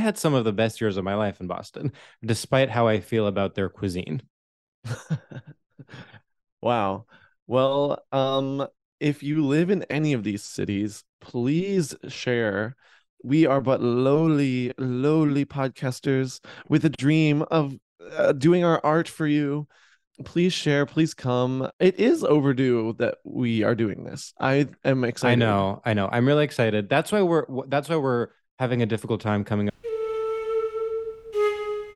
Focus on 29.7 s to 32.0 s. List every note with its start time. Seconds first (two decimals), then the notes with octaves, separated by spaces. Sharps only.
29.84 A#4
29.88 A4
31.34 G#4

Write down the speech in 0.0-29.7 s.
had some of the best years of my life in Boston, despite how I feel about their cuisine. Wow. Well, um, if you live in any of these cities, please share. We are but lowly, lowly podcasters with a dream of uh, doing our art for you. Please share, please come. It is overdue that we are doing this. I am excited. I know, I know. I'm really excited. That's why we're that's why we're having a difficult time coming